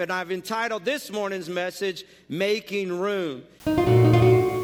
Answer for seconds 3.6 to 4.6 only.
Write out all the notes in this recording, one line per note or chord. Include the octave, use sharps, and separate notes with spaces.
D#4
F4
A#2 A3 F#4
D#4
F4
F#4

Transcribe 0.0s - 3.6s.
And I've entitled this morning's message, Making Room.